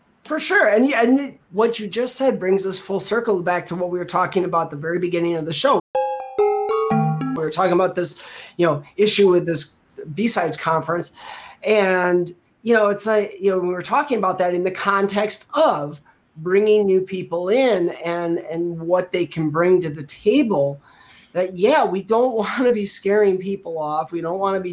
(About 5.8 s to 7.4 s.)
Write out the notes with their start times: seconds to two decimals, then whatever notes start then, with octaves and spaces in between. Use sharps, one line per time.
5.95 C5 G#5
6.20 G5
6.38 G#4 G5 G#5
6.69 A4 C#6 D#6
6.90 D#3 A3 G5
7.21 C4